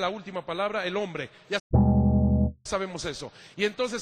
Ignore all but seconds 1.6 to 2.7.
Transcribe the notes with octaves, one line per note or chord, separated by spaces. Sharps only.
D#2 B2 G3 G#3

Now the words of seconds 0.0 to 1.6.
la última palabra el hombre, ya